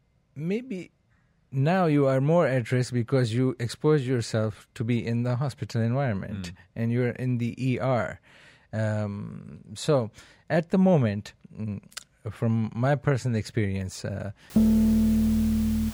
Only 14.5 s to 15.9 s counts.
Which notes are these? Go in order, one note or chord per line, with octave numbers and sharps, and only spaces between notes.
D#1 A3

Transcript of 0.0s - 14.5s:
maybe now you are more at risk because you expose yourself to be in the hospital environment mm. and you're in the er um, so at the moment mm, from my personal experience uh,